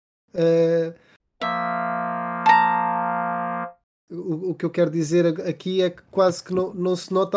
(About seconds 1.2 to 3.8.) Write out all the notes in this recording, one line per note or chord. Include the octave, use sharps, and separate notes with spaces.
F3 A#3 E5
A5 A#5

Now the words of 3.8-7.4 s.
o, o que eu quero dizer aqui é que quase que não, não se nota